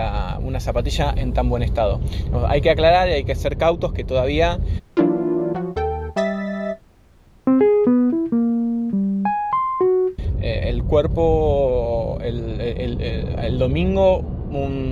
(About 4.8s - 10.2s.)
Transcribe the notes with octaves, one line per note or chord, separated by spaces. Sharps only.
E3 F#3 A#3 D4 E4 F4
F3 F#3 F#4
D#2 A4 G5
G3 D#5 E5 A6 B6
C4
G#4
B3
E4
A#3
G3
G#5
C6
F#4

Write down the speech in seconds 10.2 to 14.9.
eh, el cuerpo, el, domingo,